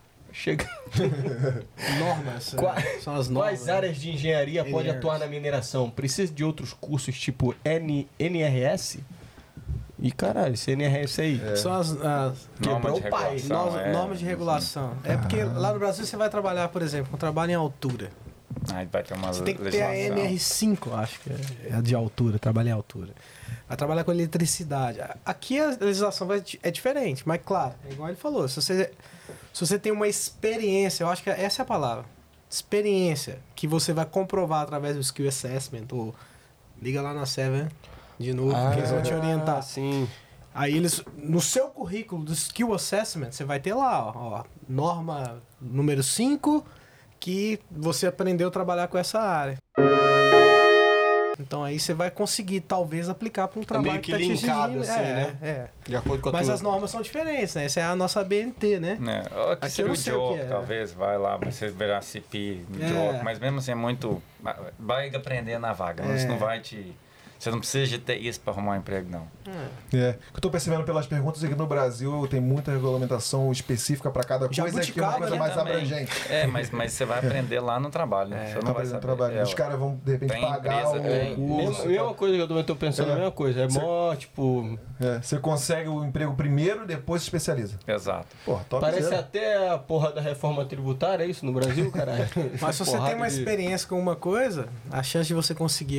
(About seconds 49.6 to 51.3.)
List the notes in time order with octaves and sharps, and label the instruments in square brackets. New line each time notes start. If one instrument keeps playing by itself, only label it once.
[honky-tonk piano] C#3 [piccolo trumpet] D#5
[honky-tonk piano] F4 G#4